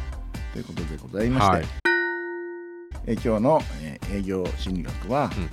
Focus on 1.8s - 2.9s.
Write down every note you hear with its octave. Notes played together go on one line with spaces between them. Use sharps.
F4 F#6 A#6